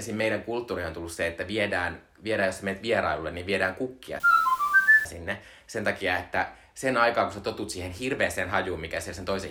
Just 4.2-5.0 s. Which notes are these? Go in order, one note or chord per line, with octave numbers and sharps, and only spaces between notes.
F6
E6
C6
D6
G6
A6